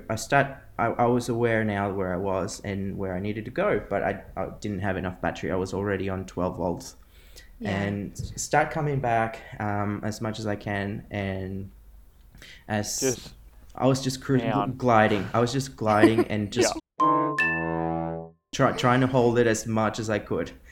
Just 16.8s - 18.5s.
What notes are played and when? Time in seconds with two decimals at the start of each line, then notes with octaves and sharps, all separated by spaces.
17.00 D3 E3 D#4 C6
17.39 E2 A6 E7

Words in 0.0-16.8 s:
I start. I, I was aware now where I was and where I needed to go, but I, I didn't have enough battery. I was already on 12 volts, Yeah. and start coming back um, as much as I can and as Just I was just cruising, Down. gliding. I was just gliding and just Yeah.